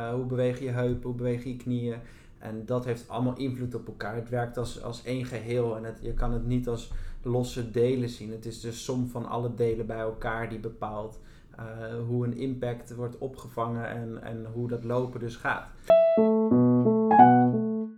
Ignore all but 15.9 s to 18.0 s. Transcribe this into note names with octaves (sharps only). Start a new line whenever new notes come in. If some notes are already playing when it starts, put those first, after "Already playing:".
Already playing: E5
A3
B2
A3
G#5
B2 F#5
A3